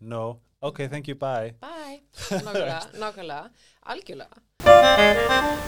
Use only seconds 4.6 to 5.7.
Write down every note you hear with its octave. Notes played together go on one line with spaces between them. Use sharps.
F4 D5
C4
G#3
A#3
C4
D4